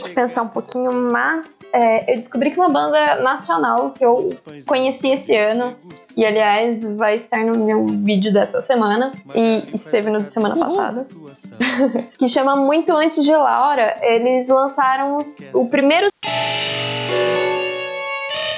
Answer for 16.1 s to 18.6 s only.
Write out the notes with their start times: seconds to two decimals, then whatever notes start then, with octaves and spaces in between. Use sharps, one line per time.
16.24 D4 G#4 E5 A5
17.09 F#4 B4 D5
17.35 C#5 A5
18.31 D5 D#5